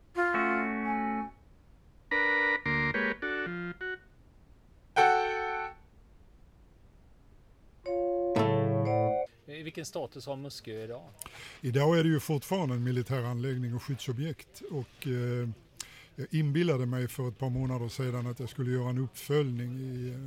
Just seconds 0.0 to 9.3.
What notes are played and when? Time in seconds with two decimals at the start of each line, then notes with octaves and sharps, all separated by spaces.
0.16 F4
0.34 A3 C#4 F#4
0.85 G#5
2.11 D4 A#4 B4 A#5 B5
2.66 D2 A#3 A#5 C6 D6
2.94 G#3 A#3 G4 B4 C#5
3.22 D4 F#4 A4
3.46 F3
3.81 F#4
4.96 F#4 A4 F#5 G5
7.86 F4 C#5 F5
8.36 A2 C#3 F#3 A3
8.85 C5 D5 F#5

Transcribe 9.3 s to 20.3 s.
Vilken status har Muskö idag? Idag är det ju fortfarande en militär anläggning och skyddsobjekt. Och, eh, jag inbillade mig för ett par månader sedan att jag skulle göra en uppföljning i,